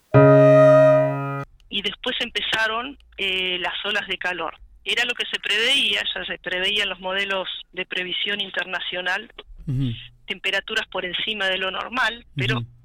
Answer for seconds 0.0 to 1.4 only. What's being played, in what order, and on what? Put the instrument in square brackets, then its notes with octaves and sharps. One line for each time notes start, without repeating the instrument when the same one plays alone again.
[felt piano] C#3 [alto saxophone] D#5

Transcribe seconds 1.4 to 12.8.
y después empezaron eh, las olas de calor. Era lo que se preveía, ya se preveía en los modelos de previsión internacional, temperaturas por encima de lo normal, pero